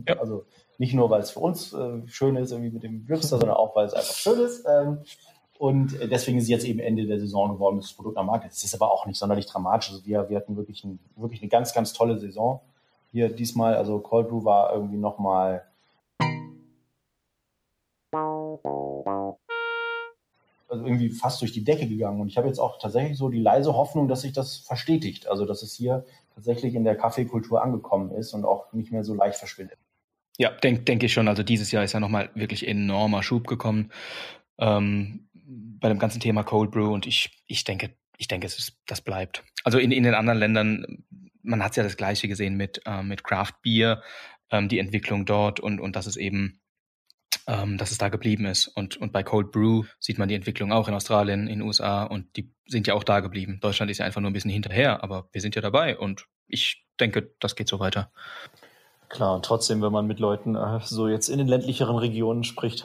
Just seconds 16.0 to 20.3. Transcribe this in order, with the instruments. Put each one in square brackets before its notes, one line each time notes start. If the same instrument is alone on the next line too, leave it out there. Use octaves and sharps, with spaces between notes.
[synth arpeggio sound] B2 D#3 A#5 B5 C7 D7
[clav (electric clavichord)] D#3
C#2
G2
[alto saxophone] A#4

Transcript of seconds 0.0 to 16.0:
Ja. Also nicht nur, weil es für uns äh, schön ist, irgendwie mit dem Dripster, sondern auch, weil es einfach schön ist. Ähm, und deswegen ist es jetzt eben Ende der Saison geworden, das Produkt am Markt. Das ist aber auch nicht sonderlich dramatisch. Also wir, wir hatten wirklich, ein, wirklich eine ganz, ganz tolle Saison hier diesmal. Also Cold Brew war irgendwie nochmal